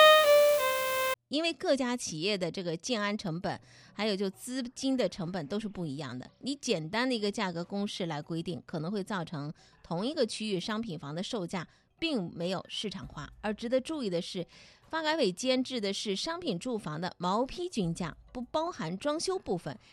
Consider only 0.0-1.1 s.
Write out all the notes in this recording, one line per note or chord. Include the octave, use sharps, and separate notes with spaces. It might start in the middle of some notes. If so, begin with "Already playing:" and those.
Already playing: D#5
D5
C5